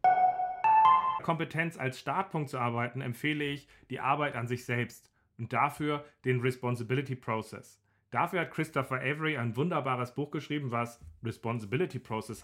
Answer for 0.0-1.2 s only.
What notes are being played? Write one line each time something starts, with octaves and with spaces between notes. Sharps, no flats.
F#5
A5
C6